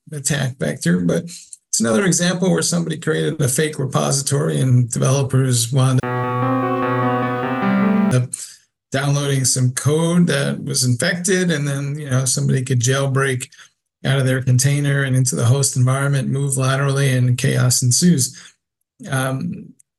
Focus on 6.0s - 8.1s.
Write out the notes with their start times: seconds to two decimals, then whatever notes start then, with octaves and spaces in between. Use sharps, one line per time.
6.03 B2
6.23 B2
6.42 C4
6.63 F#4
6.82 B2
7.03 B3
7.22 B3
7.43 C3
7.62 G3
7.82 A3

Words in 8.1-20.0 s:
up downloading some code that was infected, and then you know somebody could jailbreak out of their container and into the host environment, move laterally, and chaos ensues. Um,